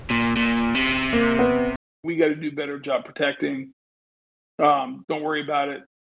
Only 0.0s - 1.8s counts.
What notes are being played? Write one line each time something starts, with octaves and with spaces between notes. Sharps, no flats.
A#2
A#2
C3
A#3
B3